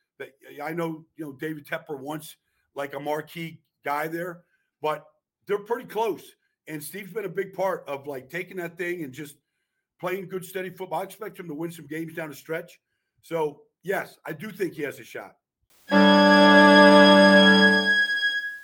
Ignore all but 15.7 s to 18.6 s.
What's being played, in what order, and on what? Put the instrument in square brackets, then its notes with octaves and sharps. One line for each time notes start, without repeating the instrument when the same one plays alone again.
[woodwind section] A2 D3 G3 [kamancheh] D4 [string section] G#6